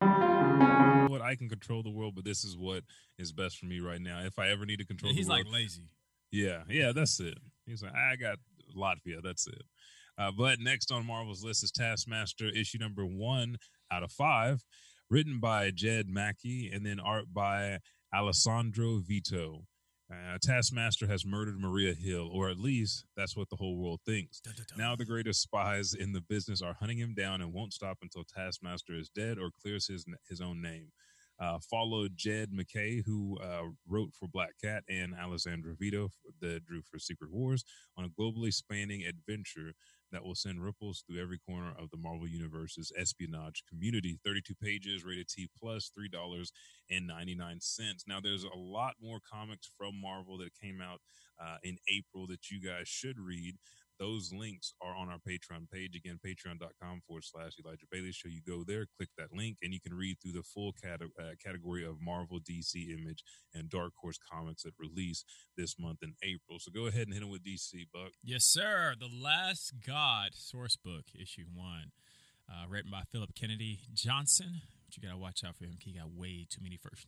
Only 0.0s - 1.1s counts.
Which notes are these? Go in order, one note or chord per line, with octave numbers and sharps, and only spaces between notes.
G3
F4
C#3
C#4
C#3